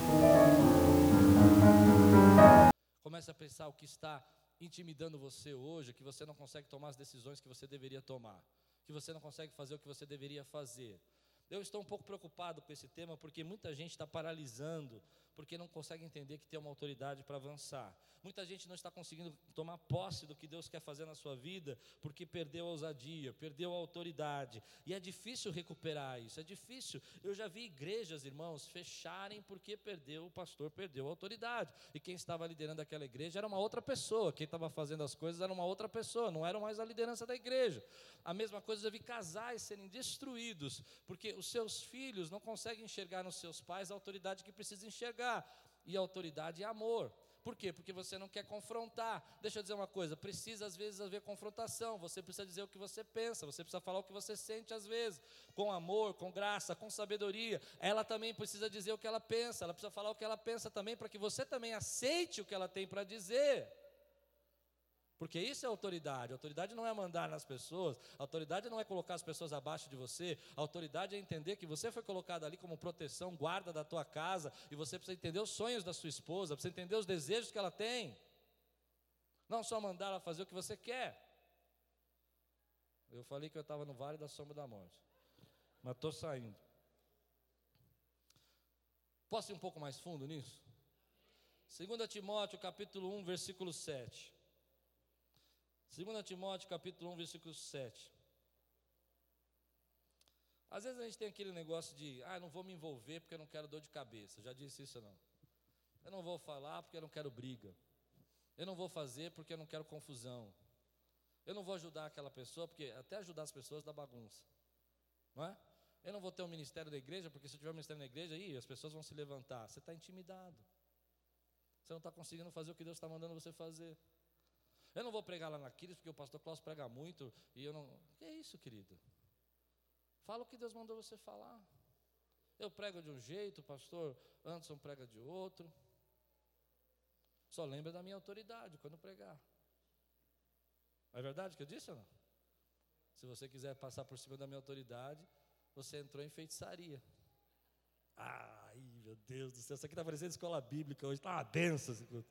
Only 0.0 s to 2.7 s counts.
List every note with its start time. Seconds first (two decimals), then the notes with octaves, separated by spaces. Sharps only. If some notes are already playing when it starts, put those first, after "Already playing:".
Already playing: E2
0.08 D#3
0.21 D5 E5
0.34 D3 C#5 D#5
0.60 F2
0.85 D3
1.11 G2
1.36 G#2
1.62 G#3
1.87 G2
2.13 G3
2.38 E2 C#5 D#5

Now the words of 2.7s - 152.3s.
Comece a pensar o que está intimidando você hoje, que você não consegue tomar as decisões que você deveria tomar, que você não consegue fazer o que você deveria fazer. Eu estou um pouco preocupado com esse tema porque muita gente está paralisando porque não consegue entender que tem uma autoridade para avançar. Muita gente não está conseguindo tomar posse do que Deus quer fazer na sua vida, porque perdeu a ousadia, perdeu a autoridade. E é difícil recuperar isso, é difícil. Eu já vi igrejas, irmãos, fecharem porque perdeu, o pastor perdeu a autoridade. E quem estava liderando aquela igreja era uma outra pessoa, quem estava fazendo as coisas era uma outra pessoa, não era mais a liderança da igreja. A mesma coisa, eu já vi casais serem destruídos, porque os seus filhos não conseguem enxergar nos seus pais a autoridade que precisa enxergar e autoridade é amor. Por quê? Porque você não quer confrontar. Deixa eu dizer uma coisa: precisa às vezes haver confrontação. Você precisa dizer o que você pensa, você precisa falar o que você sente às vezes, com amor, com graça, com sabedoria. Ela também precisa dizer o que ela pensa, ela precisa falar o que ela pensa também, para que você também aceite o que ela tem para dizer. Porque isso é autoridade. Autoridade não é mandar nas pessoas, autoridade não é colocar as pessoas abaixo de você, autoridade é entender que você foi colocado ali como proteção, guarda da tua casa, e você precisa entender os sonhos da sua esposa, precisa entender os desejos que ela tem. Não só mandar ela fazer o que você quer. Eu falei que eu estava no vale da sombra da morte, mas estou saindo. Posso ir um pouco mais fundo nisso? 2 Timóteo capítulo 1, versículo 7. 2 Timóteo capítulo 1, versículo 7. Às vezes a gente tem aquele negócio de, ah, não vou me envolver porque eu não quero dor de cabeça. Já disse isso não? Eu não vou falar porque eu não quero briga. Eu não vou fazer porque eu não quero confusão. Eu não vou ajudar aquela pessoa porque até ajudar as pessoas dá bagunça. Não é? Eu não vou ter um ministério da igreja porque se eu tiver um ministério na igreja aí as pessoas vão se levantar. Você está intimidado. Você não está conseguindo fazer o que Deus está mandando você fazer. Eu não vou pregar lá na Quiris, porque o pastor Klaus prega muito, e eu não. Que é isso, querido? Fala o que Deus mandou você falar. Eu prego de um jeito, o pastor Anderson prega de outro. Só lembra da minha autoridade quando pregar. É verdade que eu disse ou não? Se você quiser passar por cima da minha autoridade, você entrou em feitiçaria. Ai, meu Deus do céu, isso aqui está parecendo escola bíblica hoje, está uma benção.